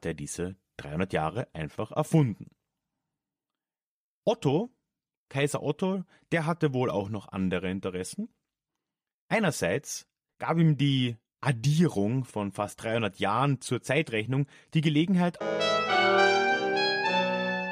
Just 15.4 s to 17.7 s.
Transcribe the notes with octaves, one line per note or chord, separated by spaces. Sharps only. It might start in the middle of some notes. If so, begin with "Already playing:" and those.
Already playing: A2 E3 G#3
E5
A#2 G3 F#5
G5
C3 D#3 G3 G5
G#5
B2 F#3 A5
A5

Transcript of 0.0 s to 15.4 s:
er diese 300 Jahre einfach erfunden. Otto, Kaiser Otto, der hatte wohl auch noch andere Interessen. Einerseits gab ihm die Addierung von fast 300 Jahren zur Zeitrechnung die Gelegenheit,